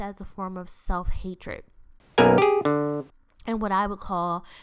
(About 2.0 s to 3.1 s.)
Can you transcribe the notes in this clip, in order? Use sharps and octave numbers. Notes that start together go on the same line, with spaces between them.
B1 F#2 A#3 A#4 B4 G#5
G4 G#4
D3